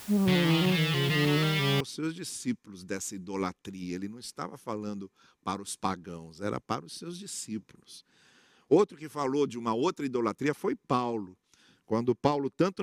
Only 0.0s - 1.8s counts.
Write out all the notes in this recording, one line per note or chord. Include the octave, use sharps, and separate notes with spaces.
G#3
G3
D3 F#3
F3
E3
D#3
D#3 F#3
E3
D#3
C#3 F3
D#3 F3
D3
F#3
D#3
G3
C#3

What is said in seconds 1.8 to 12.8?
os seus discípulos dessa idolatria, ele não estava falando para os pagãos, era para os seus discípulos. Outro que falou de uma outra idolatria foi Paulo. Quando Paulo, tanto